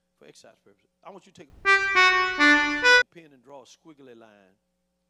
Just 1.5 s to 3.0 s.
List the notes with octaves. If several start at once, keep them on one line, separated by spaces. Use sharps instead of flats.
G4
F#4
D4
B4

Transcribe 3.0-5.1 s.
a pen and draw a squiggly line